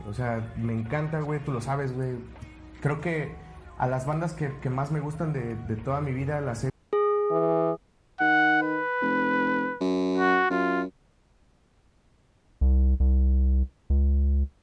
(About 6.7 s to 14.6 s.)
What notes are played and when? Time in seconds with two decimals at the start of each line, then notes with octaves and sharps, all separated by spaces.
6.93 G#4
7.31 E3
8.21 D#3 F#5
8.62 B4
9.01 F1
9.81 F#2
10.18 F#4
10.50 F#2 F4
12.61 C2
13.00 C2
13.90 C#2